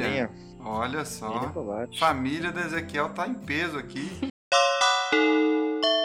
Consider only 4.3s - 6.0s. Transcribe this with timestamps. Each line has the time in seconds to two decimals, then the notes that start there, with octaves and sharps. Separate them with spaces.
4.52 C#5 F5 C6 D6 E6
4.81 F#5 B5 D6 D#6 F#6
5.12 D#4 A4
5.83 E5 C#6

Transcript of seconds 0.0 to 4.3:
madrinha. Olha só. Família do Ezequiel tá em peso aqui.